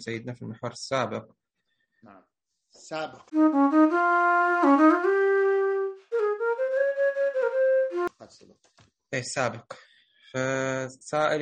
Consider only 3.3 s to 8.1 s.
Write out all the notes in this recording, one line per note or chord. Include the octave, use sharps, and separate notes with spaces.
D#4
C#4
D#4
F4
C#4
D#4
F4
G4
A#4
G#4
A#4
C5
C5
C#5
C#5
C#5
C5
A#4
C5
F4